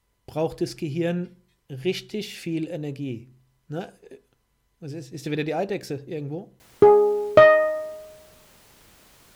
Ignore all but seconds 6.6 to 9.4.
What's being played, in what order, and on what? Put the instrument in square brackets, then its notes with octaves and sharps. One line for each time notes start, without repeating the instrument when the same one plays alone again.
[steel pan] G#4
D#5